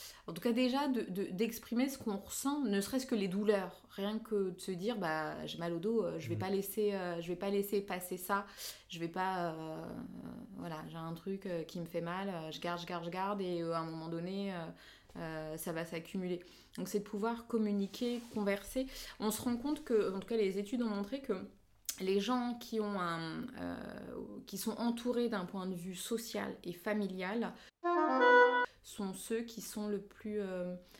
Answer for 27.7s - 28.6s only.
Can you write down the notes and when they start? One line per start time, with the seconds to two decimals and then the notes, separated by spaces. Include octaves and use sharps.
27.84 F4
27.96 D#4
28.08 C4
28.20 B4